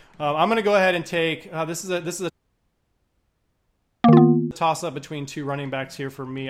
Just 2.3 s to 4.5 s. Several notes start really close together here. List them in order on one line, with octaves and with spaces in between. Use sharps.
A#3 D#3 F4 B3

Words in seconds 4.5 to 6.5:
toss up between two running backs here for me.